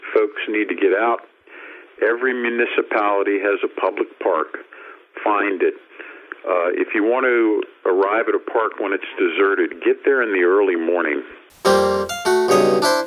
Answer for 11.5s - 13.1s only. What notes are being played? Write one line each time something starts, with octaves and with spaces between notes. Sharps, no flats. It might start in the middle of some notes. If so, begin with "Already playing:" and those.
F2 G3 A#3 C4 F4
F5
A3 F#4
B1 G2 C#3 C#5 D#5
D4 E4 C5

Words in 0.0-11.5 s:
folks need to get out. Every municipality has a public park. Find it. Uh, if you want to arrive at a park when it's deserted, get there in the early morning.